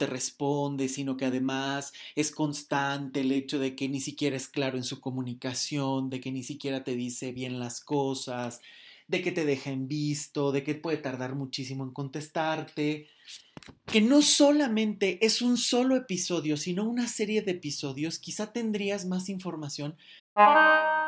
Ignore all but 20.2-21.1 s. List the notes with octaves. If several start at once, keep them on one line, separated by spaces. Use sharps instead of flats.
G#3
D4
D#4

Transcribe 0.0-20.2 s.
te responde, sino que además es constante el hecho de que ni siquiera es claro en su comunicación, de que ni siquiera te dice bien las cosas, de que te deja en visto, de que puede tardar muchísimo en contestarte, que no solamente es un solo episodio, sino una serie de episodios, quizá tendrías más información